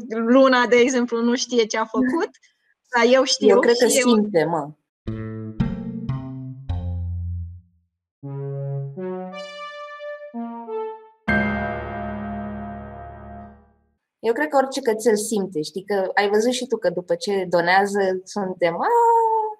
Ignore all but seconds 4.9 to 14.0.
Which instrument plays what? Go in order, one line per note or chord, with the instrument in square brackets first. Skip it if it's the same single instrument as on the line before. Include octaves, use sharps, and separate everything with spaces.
[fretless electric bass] A2
C3 F#3 A3 A#3
C3
F2
[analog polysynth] C#3
F#3
D5
A#3
A4
[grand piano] D1 C#2 G6 C7